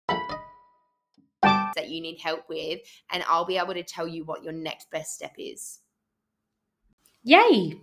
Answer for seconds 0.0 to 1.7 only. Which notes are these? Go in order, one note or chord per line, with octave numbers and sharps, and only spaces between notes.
A#1 A4 E5 B5
D5 D#5
G2 B2 D3 G5 A5 D6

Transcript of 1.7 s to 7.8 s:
that you need help with, and I'll be able to tell you what your next best step is. Yay!